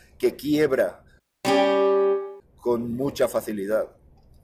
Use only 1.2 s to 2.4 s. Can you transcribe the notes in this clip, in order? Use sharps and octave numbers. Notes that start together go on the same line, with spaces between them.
G3 C#4 G4